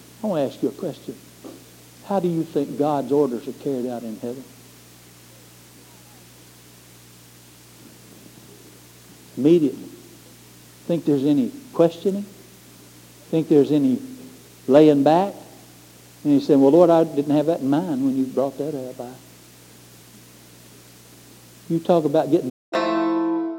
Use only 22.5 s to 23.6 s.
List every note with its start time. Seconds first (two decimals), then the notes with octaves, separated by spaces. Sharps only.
22.74 F3 A3 E4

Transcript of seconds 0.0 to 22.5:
I want to ask you a question. How do you think God's orders are carried out in heaven? Immediately. Think there's any questioning? Think there's any laying back? And he's saying, well, Lord, I didn't have that in mind when you brought that up. I, you talk about getting